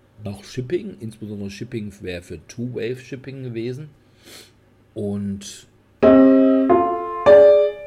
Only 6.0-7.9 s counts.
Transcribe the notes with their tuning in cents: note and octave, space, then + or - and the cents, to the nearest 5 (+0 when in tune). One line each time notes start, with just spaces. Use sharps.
C4 +35 G4 +20 D#5 +35
F4 +0 A4 +0
G#4 +0 D5 +0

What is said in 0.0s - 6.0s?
noch Shipping, insbesondere Shipping wäre für Two-Wave-Shipping gewesen und